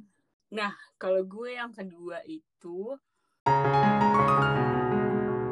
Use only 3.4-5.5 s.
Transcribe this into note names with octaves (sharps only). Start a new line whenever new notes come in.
C#3 A#5
C#3
G#5
G#3
G#3 A#5
C#6
C#3
D#6
C#3 F6
B2
B2
G#3
G#3
B2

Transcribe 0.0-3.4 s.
Hmm. Kalau gue yang kedua itu